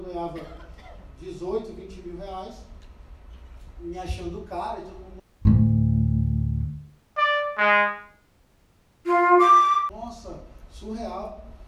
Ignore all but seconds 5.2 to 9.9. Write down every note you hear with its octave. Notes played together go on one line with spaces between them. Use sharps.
D2 A2
D5
G#3
F4
D6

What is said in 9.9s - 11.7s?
nossa, surreal.